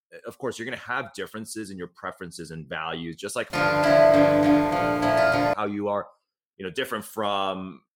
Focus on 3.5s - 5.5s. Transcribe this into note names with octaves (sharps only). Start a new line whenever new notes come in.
G2 D3 F3 F4
G2 D3 F3 E4
G2 D3 F3
G2 D3 F3
A#2 F3
A#2 F3 E4
F4
D3 F3 F4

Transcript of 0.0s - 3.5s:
Uh, of course, you're going to have differences in your preferences and values, just like